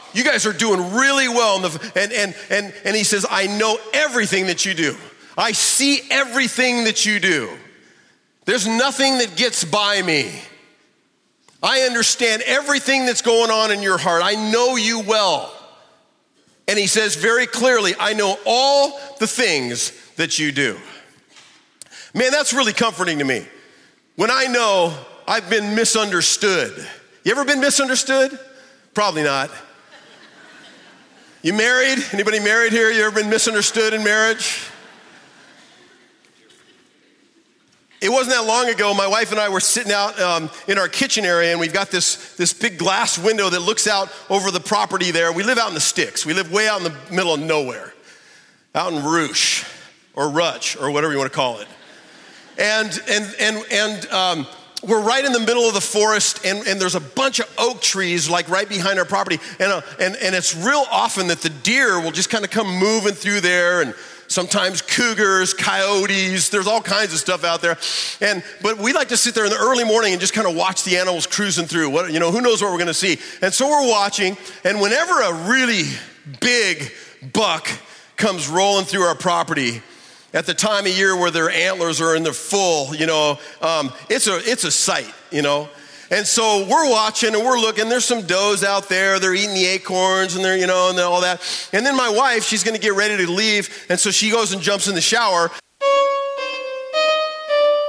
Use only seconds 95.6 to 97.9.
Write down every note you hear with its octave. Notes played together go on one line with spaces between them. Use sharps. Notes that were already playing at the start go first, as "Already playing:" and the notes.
C#5
C5
D#5
D5